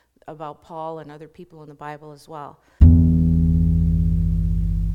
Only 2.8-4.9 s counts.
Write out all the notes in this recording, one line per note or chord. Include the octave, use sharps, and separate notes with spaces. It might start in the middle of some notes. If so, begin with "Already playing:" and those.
G1 E2